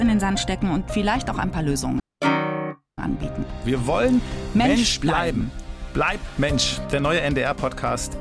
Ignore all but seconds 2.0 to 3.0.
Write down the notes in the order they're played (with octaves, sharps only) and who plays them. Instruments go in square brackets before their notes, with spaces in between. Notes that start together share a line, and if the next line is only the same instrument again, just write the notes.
[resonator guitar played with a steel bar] D#3 F#3 C#4 D5